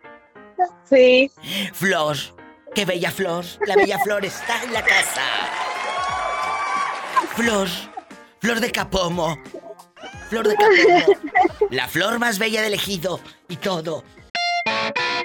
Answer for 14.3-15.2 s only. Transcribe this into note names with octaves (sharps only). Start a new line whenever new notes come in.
F5
A3 C#4
F4 B4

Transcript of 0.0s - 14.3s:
Sí. Flor, qué bella Flor. La bella Flor está en la casa. Flor, flor de capomo. Flor de capomo. La flor más bella del ejido y todo.